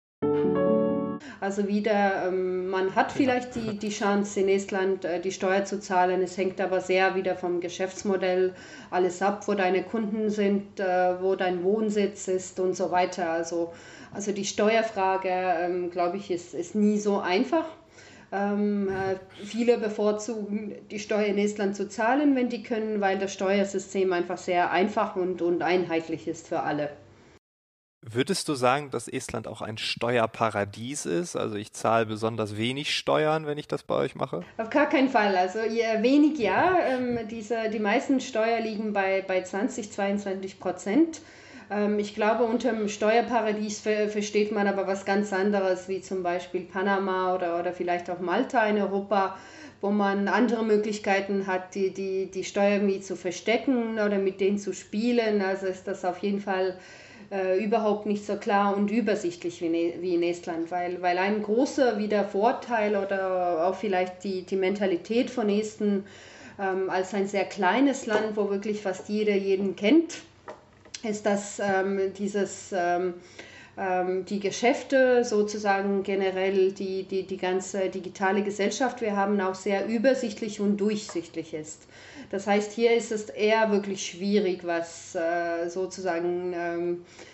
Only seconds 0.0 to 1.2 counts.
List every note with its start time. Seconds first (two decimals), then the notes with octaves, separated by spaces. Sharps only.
0.22 D3 A4
0.44 F#3
0.55 C#5
0.66 A3
0.89 C#4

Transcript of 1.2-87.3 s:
Also wieder, ähm, man hat vielleicht die, die Chance in Estland äh, die Steuer zu zahlen. Es hängt aber sehr wieder vom Geschäftsmodell alles ab, wo deine Kunden sind, äh, wo dein Wohnsitz ist und so weiter. Also, also die Steuerfrage, ähm, glaube ich, ist, ist nie so einfach. Ähm, äh, viele bevorzugen, die Steuer in Estland zu zahlen, wenn die können, weil das Steuersystem einfach sehr einfach und, und einheitlich ist für alle. Würdest du sagen, dass Estland auch ein Steuerparadies ist? Also ich zahle besonders wenig Steuern, wenn ich das bei euch mache? Auf gar keinen Fall. Also wenig ja. Ähm, diese, die meisten Steuern liegen bei, bei 20, 22 Prozent. Ähm, ich glaube, unter dem Steuerparadies ver versteht man aber was ganz anderes, wie zum Beispiel Panama oder, oder vielleicht auch Malta in Europa wo man andere Möglichkeiten hat, die, die, die Steuer irgendwie zu verstecken oder mit denen zu spielen. Also ist das auf jeden Fall äh, überhaupt nicht so klar und übersichtlich wie, ne, wie in Estland, weil, weil ein großer wieder Vorteil oder auch vielleicht die, die Mentalität von Esten ähm, als ein sehr kleines Land, wo wirklich fast jeder jeden kennt, ist, dass ähm, dieses ähm, die Geschäfte sozusagen generell die, die, die ganze digitale Gesellschaft wir haben auch sehr übersichtlich und durchsichtig ist. Das heißt, hier ist es eher wirklich schwierig, was äh, sozusagen ähm,